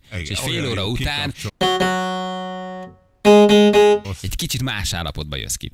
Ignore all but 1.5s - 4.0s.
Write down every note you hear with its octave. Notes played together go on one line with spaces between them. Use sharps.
F#3
F#3
G#3
G#3
G#3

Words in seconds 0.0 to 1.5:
Igen, és egy fél óra után